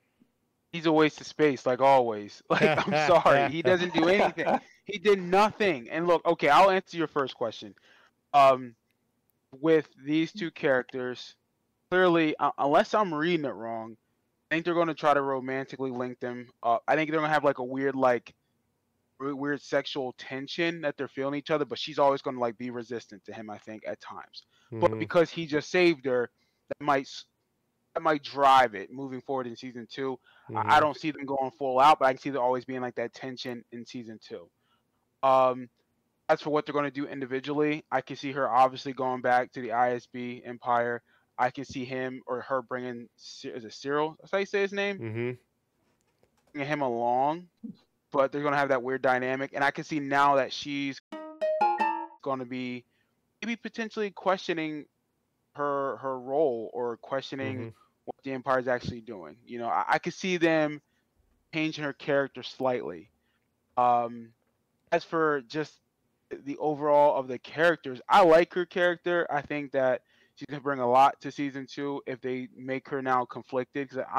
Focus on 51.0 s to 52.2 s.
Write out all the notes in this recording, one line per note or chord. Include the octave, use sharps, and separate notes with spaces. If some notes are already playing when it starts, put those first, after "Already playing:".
D#4
D#5
F4 A#4 G#5 A5
E4 D5 A5 A#5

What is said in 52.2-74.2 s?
going to be maybe potentially questioning her her role or questioning mm-hmm. what the Empire is actually doing. You know, I, I could see them changing her character slightly. Um, as for just the overall of the characters. I like her character. I think that she's gonna bring a lot to season two if they make her now conflicted because